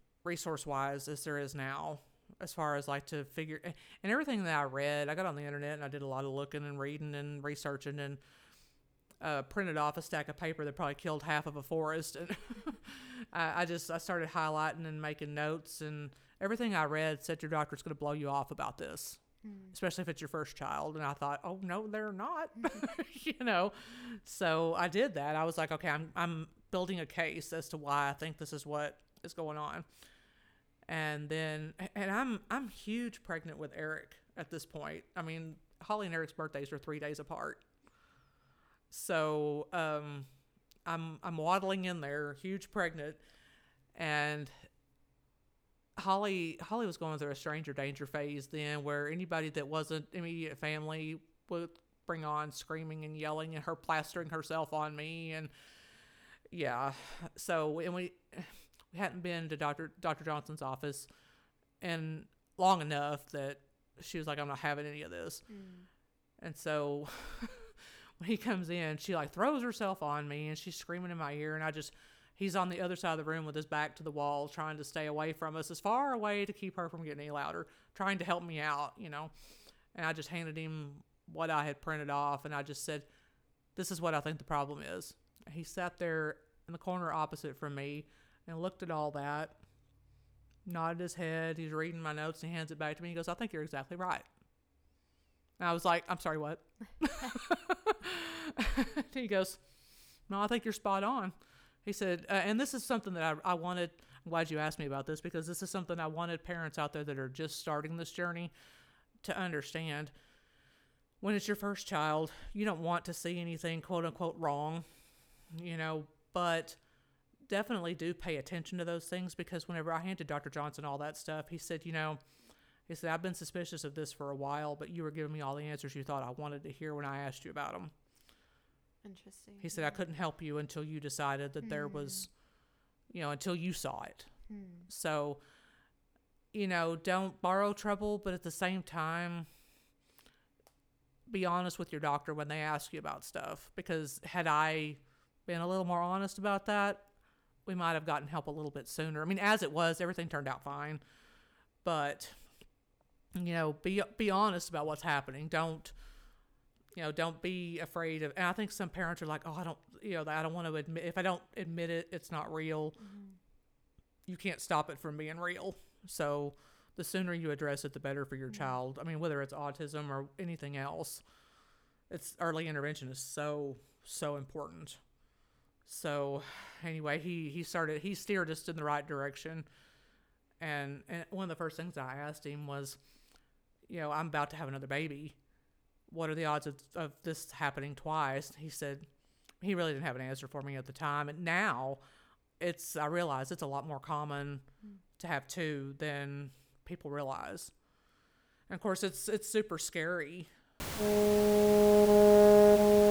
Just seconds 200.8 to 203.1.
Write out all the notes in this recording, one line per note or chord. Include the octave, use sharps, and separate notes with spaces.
G#3
G#3
G#3